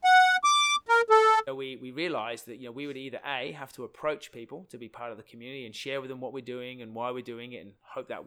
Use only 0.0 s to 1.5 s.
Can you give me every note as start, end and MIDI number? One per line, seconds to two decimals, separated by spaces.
0.04 0.37 78
0.44 0.76 86
0.88 1.01 70
1.10 1.39 69